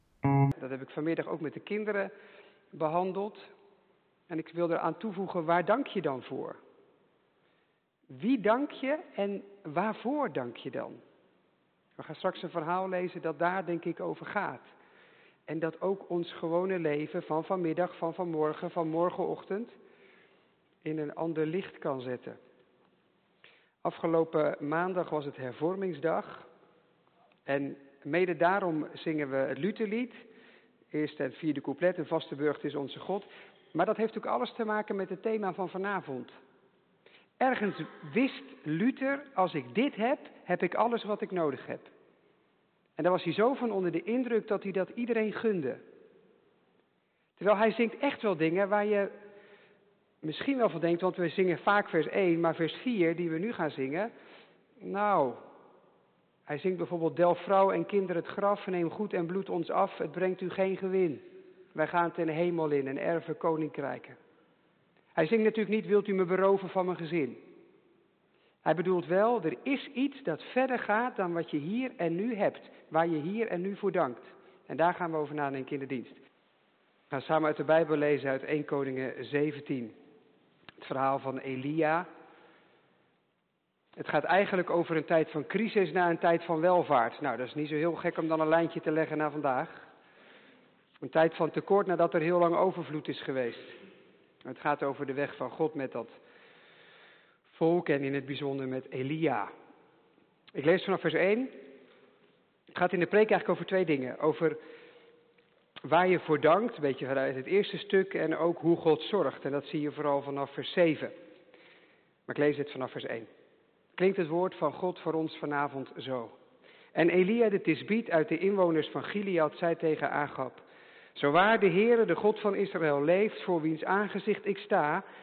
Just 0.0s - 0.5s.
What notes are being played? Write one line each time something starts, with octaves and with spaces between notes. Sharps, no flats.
C#3